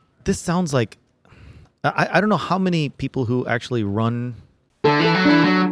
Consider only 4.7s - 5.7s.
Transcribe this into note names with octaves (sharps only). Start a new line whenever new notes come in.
D3 A4
E3 A4
F#3
E3 D4
F#3